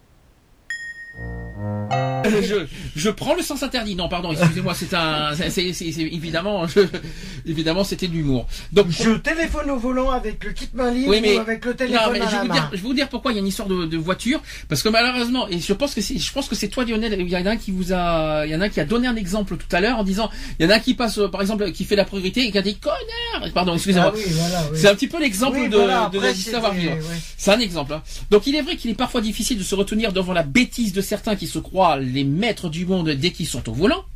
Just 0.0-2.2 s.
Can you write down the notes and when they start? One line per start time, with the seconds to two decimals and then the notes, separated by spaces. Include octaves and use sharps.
0.70 A#6
1.15 A#1
1.55 G#2
1.91 C3 F5 G5